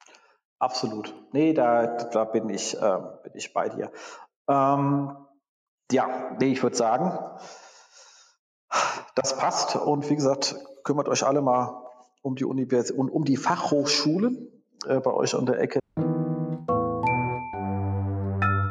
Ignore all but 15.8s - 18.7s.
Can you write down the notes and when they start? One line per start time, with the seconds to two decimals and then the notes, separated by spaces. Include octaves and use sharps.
15.97 D#3 E3 B3
16.68 E2 A2 B4 F5 C#6
17.03 B2 A5 D7
17.53 G2 F#5
18.42 E6 F6 A6 D#7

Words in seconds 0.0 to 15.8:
Absolut. Nee, da, da bin ich, äh, bin ich bei dir. Ähm, ja, nee, ich würde sagen, das passt. Und wie gesagt, kümmert euch alle mal um die Universität und um die Fachhochschulen äh, bei euch an der Ecke.